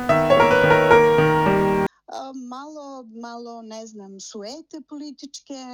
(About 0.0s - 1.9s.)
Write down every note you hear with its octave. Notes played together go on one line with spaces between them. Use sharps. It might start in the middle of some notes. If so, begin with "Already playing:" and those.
Already playing: B3
D#3 E5
C#5
A#3 A#4
B4
D#3
A#4
A#3 A#4
D#3
G3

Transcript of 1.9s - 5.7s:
malo, malo, ne znam, suete političke,